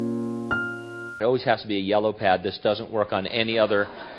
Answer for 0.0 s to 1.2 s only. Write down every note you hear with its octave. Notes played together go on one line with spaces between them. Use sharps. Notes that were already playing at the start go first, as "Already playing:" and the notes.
Already playing: A#2 A#3 C#4
F6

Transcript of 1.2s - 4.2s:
It always has to be a yellow pad. This doesn't work on any other.